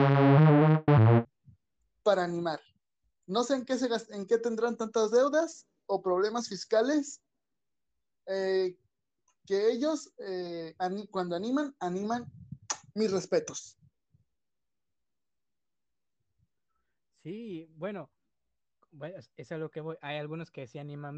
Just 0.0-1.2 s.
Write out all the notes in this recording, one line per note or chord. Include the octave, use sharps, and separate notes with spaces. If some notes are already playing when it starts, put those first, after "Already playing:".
Already playing: C#3
D#3
D3
D#3
D3
A2
A#2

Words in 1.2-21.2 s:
para animar. No sé en qué, tendrán tantas deudas o problemas fiscales eh, que ellos eh, cuando animan, animan mis respetos. Sí, bueno, es a lo que voy. Hay algunos que se animan